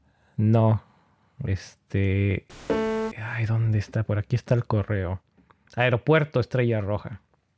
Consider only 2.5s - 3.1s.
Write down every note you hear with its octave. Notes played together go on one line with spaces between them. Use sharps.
A3